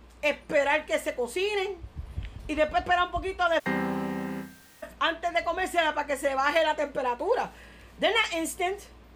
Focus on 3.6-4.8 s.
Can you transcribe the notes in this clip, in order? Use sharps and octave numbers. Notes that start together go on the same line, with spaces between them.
E2 G3 C4 G6 A#6 C7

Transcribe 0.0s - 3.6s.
Esperar que se cocinen y después esperar un poquito